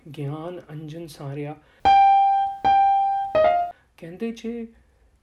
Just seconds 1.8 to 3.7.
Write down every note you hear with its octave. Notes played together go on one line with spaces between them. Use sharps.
G5
G5
D#5
F5